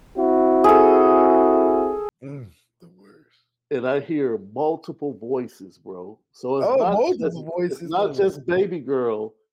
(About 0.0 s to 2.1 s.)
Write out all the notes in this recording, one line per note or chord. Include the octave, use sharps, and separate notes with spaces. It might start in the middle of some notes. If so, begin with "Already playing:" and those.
C4 E4 F#4
G#4 A4